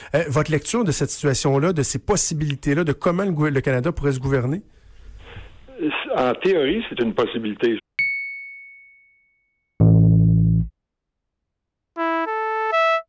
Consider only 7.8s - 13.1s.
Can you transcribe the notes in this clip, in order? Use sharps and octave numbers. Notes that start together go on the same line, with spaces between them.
C#7
A1
E4
A4
E5